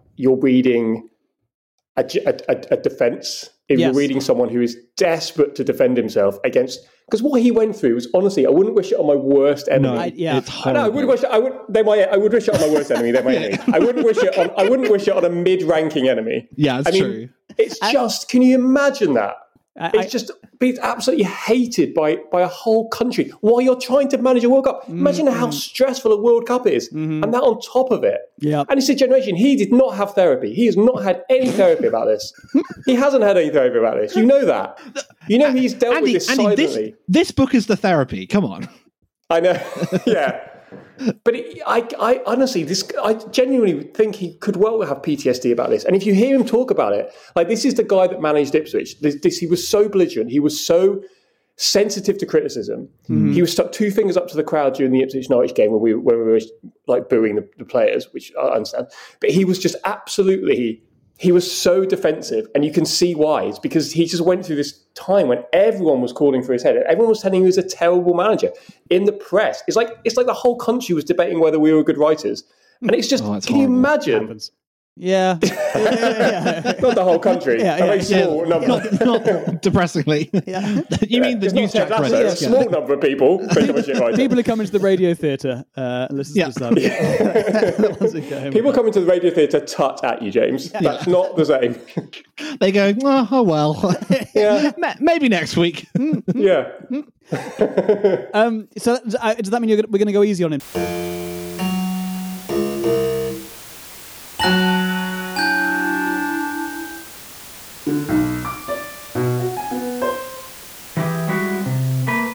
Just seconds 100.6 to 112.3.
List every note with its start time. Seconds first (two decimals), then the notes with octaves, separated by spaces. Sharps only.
100.75 F2
101.59 F#3
102.49 C#2
102.84 C2
104.39 F#3 A5 F#6 A#6 F#7
105.36 D4 E4 G#5 G6
107.87 D3
108.09 B1
108.45 D6
108.68 D5
109.15 B2
109.40 F#4
109.57 G#5
109.71 B3
110.02 C5
110.97 E3 F#3 E4 G4 G#4
111.28 G3 G#3 C4 E4 F#4
111.66 C3
112.07 A3 A#3 B4